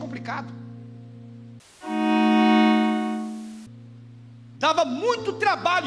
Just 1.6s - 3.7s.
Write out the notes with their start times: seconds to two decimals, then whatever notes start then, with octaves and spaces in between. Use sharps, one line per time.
1.85 A3 D#4 F#4